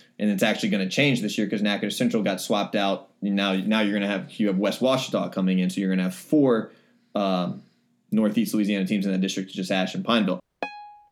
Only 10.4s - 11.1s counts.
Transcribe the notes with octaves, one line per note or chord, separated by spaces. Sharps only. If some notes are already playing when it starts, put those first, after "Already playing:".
G#5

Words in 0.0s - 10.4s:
And it's actually going to change this year because Natchitoches Central got swapped out. Now, now you're going to have you have West Ouachita coming in, so you're going to have four um, Northeast Louisiana teams in that district, just Ash and Pineville.